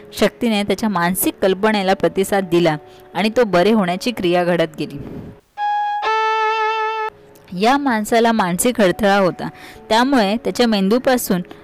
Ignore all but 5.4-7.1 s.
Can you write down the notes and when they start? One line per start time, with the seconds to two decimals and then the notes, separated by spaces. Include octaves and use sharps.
5.58 G#5
6.03 A4